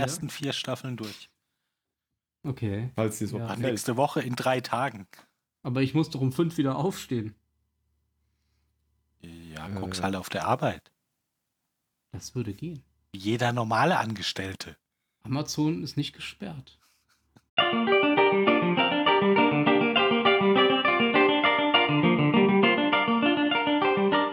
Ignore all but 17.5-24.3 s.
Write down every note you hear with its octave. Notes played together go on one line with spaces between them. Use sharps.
F4 D5 F5
A#3
G4 D5
D4
G4 A#4 D5
G3
A#3 D4 F4 D5
F3
C4 A#4 F5
D4
G4 A#4 D5
G3
A#3 D4 A#4
D3
A#3 D4 G4
A#3
G4 C5 F5
A#3
G4 D5 F5
G3
C4 G4 D5
C4
F4 D5
A#3
D4 G4 C5
D4
A#4 D5 F5
D4
F4 A#4 D5 F5
D3
F3 A#3
D3
G3 A#3
G3
A#3 F4 C5
D4
A#4 D5 F5
A#3
D4 F4
D4
A#4 F5
D4
G4 C5
G3
D4 A#4 D5